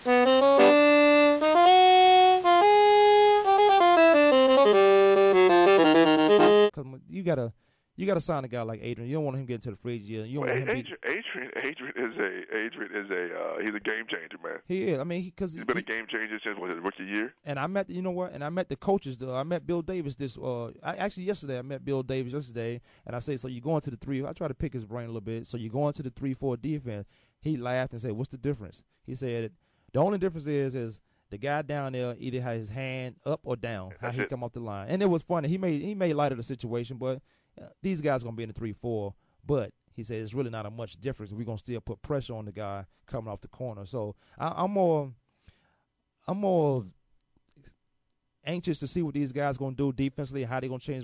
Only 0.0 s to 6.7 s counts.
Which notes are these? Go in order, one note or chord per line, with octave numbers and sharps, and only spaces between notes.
B3
C4
C#4
G3 B3 D4
D#4
F4
F#4
F4
G#4
G4
G#4
G4
F4
E4
D4
C4
C4
C#4
G#3
G3
G3
F#3
F3
G3
E3
D#3
E3
D#3
D#3
G#3
D#3 F3 G#3